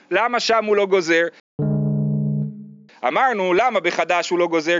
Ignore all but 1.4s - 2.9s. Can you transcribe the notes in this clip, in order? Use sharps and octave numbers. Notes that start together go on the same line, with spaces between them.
D3 G#3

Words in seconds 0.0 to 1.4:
למה שם הוא לא גוזר?